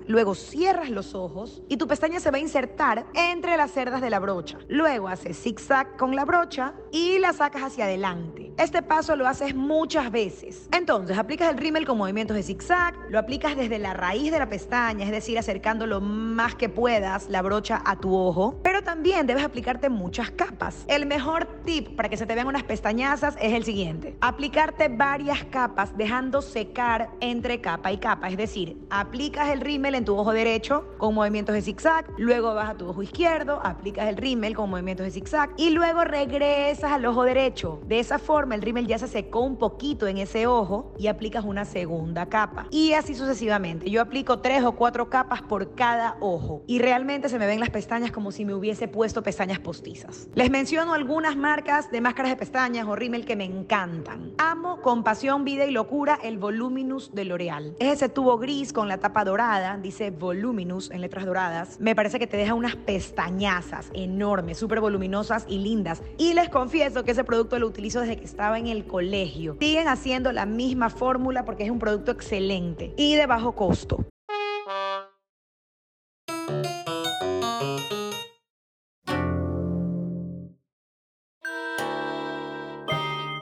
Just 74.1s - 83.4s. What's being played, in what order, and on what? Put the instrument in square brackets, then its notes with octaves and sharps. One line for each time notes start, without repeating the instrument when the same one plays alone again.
[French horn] G#4
G3
[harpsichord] E4
D2
F4
E3
F#5
F#2
A#3
C#3
A#4
G#3
A#4
[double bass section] F2 [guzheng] C3 D4 F#4
[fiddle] E4 A#4 [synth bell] G6
[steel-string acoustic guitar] D2
[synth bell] D3 C7 G7 [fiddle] D#4 G4 [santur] D#5